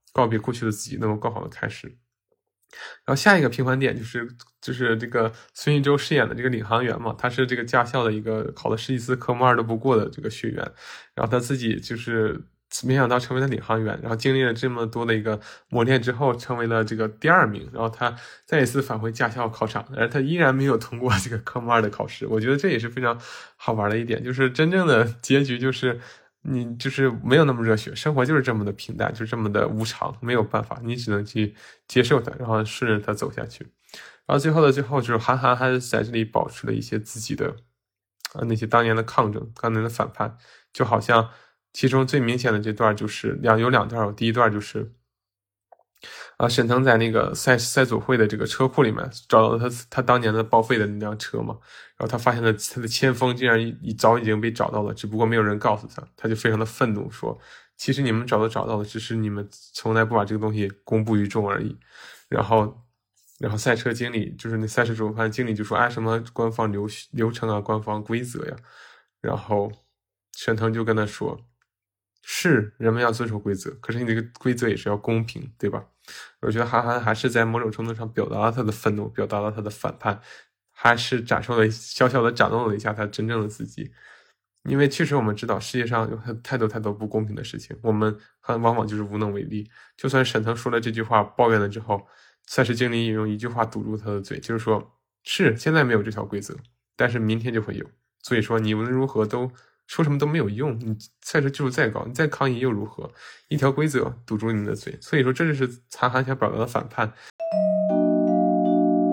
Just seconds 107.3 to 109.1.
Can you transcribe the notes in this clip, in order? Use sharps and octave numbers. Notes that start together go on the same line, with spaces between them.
E5
F#3 D#5
A#3 D4 F#4 G5
F#3 F5
A#3 D4 F#4